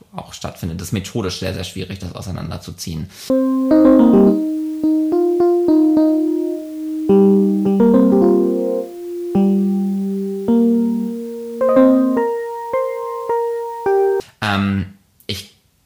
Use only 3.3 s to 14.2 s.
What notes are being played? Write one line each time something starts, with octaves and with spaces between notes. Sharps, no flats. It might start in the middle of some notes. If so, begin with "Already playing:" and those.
Already playing: C4 C5
D#4 D#5
C4 C5
A#3 A#4
G3 G4
D#4
D#4
F4
F4
D#4
D#4
G3 G4
G3 G4
A#3 A#4
C4 C5
G4
F4
G3 G4
A#3 A#4
C5
D#5
C4 C5
A#4 A#5
C5 C6
A#4 A#5
G4 G5